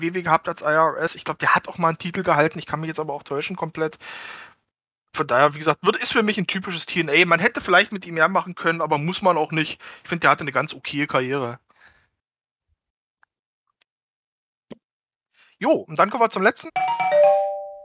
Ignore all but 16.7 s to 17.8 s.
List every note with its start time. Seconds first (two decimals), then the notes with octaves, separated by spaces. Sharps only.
16.76 F#5
16.88 A#5
17.00 F#5
17.12 D5
17.23 G5